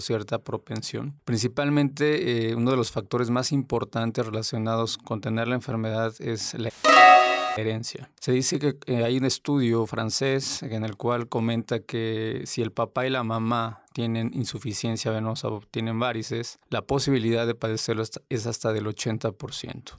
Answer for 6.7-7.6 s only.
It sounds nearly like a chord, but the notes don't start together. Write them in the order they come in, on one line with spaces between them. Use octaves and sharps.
D#5 E5 C#5 F#4